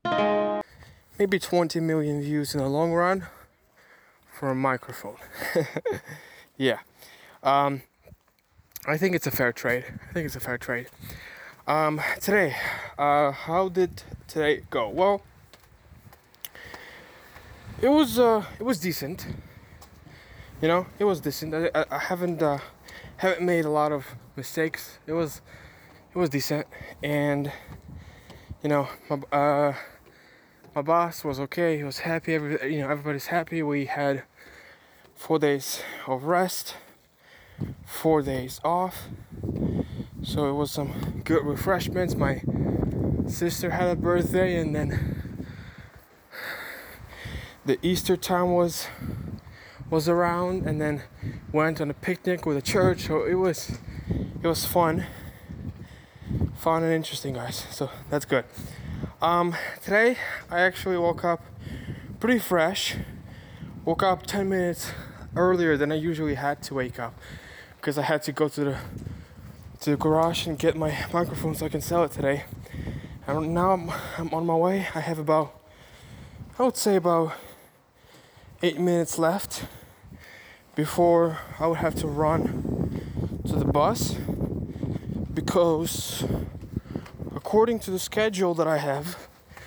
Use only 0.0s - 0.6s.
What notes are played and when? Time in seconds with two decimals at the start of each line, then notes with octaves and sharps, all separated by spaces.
0.05 F4
0.12 D#4
0.18 G#3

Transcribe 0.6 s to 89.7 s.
maybe 20 million views in the long run for a microphone. yeah. Um, I think it's a fair trade. I think it's a fair trade. Um, today, uh, how did today go? Well, it was uh, it was decent. You know, it was decent. I, I, I haven't uh, haven't made a lot of mistakes. It was it was decent, and you know, my, uh, my boss was okay. He was happy. Every you know, everybody's happy. We had four days of rest, four days off. So it was some good refreshments. My sister had a birthday, and then the Easter time was was around, and then went on a picnic with the church. So it was it was fun, fun and interesting, guys. So that's good. Um, today I actually woke up pretty fresh. Woke up 10 minutes earlier than I usually had to wake up because I had to go to the to the garage and get my microphone so I can sell it today. And now I'm, I'm on my way. I have about I would say about eight minutes left before I would have to run to the bus because according to the schedule that I have,